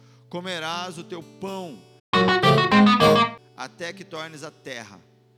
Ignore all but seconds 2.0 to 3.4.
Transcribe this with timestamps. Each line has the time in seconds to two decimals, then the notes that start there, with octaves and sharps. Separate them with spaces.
2.14 F#2 F#4
2.29 F#4
2.43 C#3 F3 A3 G4
2.58 F#4
2.72 G#2 C4
2.86 B3
3.00 D#3 G#3 A#3 C#4 F#4
3.15 A#3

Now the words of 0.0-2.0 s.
comerás o teu pão